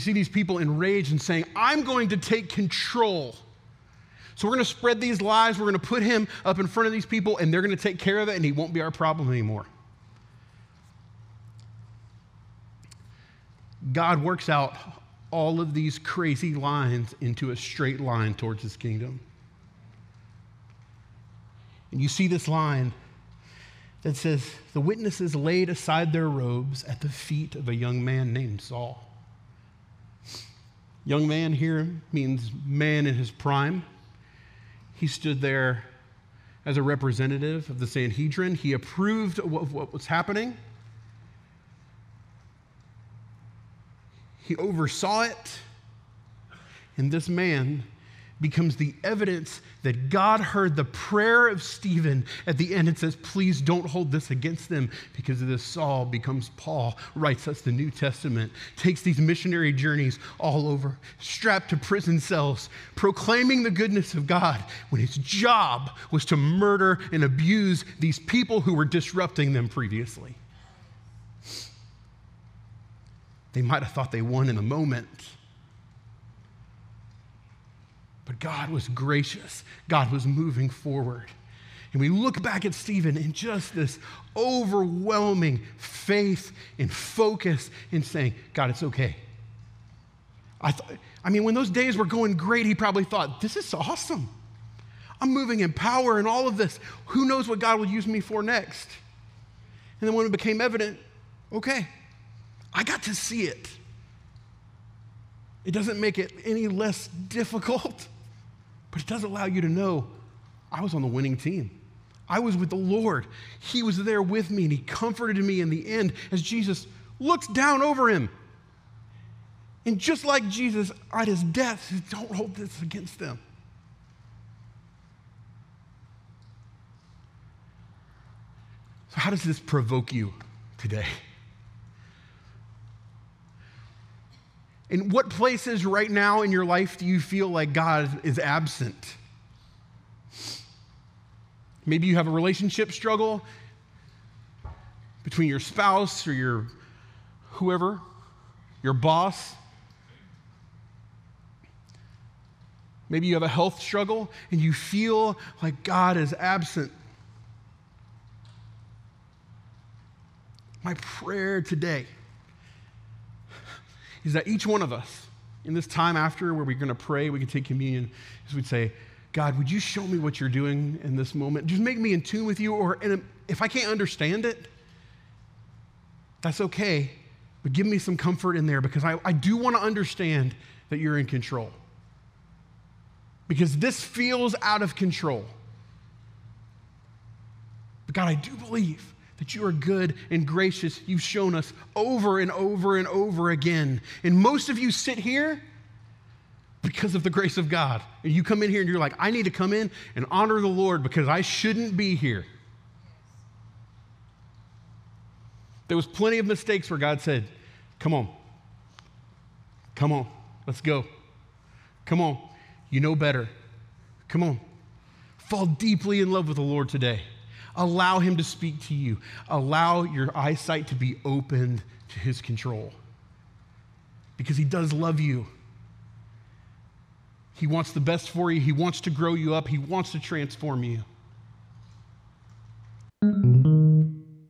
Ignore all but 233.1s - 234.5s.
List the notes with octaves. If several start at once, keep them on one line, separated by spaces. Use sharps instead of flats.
G#3
G3
B2
C3
D#3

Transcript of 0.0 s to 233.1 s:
see these people enraged and saying, I'm going to take control. So we're going to spread these lies. We're going to put him up in front of these people, and they're going to take care of it, and he won't be our problem anymore. God works out all of these crazy lines into a straight line towards his kingdom. And you see this line that says, The witnesses laid aside their robes at the feet of a young man named Saul. Young man here means man in his prime. He stood there as a representative of the Sanhedrin. He approved of what was happening. He oversaw it. And this man becomes the evidence that God heard the prayer of Stephen at the end and says, Please don't hold this against them because of this. Saul becomes Paul, writes us the New Testament, takes these missionary journeys all over, strapped to prison cells, proclaiming the goodness of God when his job was to murder and abuse these people who were disrupting them previously. They might have thought they won in a moment but God was gracious. God was moving forward. And we look back at Stephen in just this overwhelming faith and focus in saying, God, it's okay. I, th- I mean, when those days were going great, he probably thought, this is awesome. I'm moving in power and all of this. Who knows what God will use me for next? And then when it became evident, okay, I got to see it. It doesn't make it any less difficult, but it does allow you to know I was on the winning team. I was with the Lord. He was there with me, and He comforted me in the end as Jesus looks down over him. And just like Jesus at his death, says, don't hold this against them. So, how does this provoke you today? In what places right now in your life do you feel like God is absent? Maybe you have a relationship struggle between your spouse or your whoever, your boss. Maybe you have a health struggle and you feel like God is absent. My prayer today is that each one of us, in this time after where we're going to pray, we can take communion, is we'd say, God, would you show me what you're doing in this moment? Just make me in tune with you, or if I can't understand it, that's okay, but give me some comfort in there because I, I do want to understand that you're in control. Because this feels out of control. But God, I do believe that you are good and gracious. You've shown us over and over and over again. And most of you sit here because of the grace of God. And you come in here and you're like, I need to come in and honor the Lord because I shouldn't be here. There was plenty of mistakes where God said, Come on. Come on. Let's go. Come on. You know better. Come on. Fall deeply in love with the Lord today. Allow Him to speak to you. Allow your eyesight to be opened to His control. Because He does love you. He wants the best for you. He wants to grow you up. He wants to transform you.